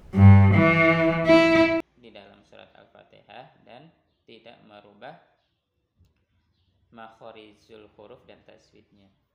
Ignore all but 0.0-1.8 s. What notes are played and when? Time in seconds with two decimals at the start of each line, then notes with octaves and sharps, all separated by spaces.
0.15 G2
0.54 E3
1.27 E4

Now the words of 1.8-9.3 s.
di dalam surat Al-Fatihah dan tidak merubah makhorizul huruf dan taswidnya.